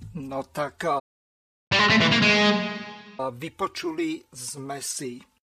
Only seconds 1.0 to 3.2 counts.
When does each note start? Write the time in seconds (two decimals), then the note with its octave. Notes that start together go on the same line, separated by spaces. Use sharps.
1.72 G3
1.79 G#3
1.90 A3
2.01 E3
2.11 A#3
2.22 G#3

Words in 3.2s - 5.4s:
vypočuli sme si